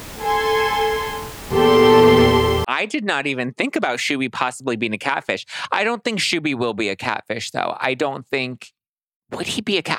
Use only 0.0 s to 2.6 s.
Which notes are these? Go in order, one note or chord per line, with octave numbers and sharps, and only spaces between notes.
A4 G#5 C6
E2 A#2 G4 A4 C6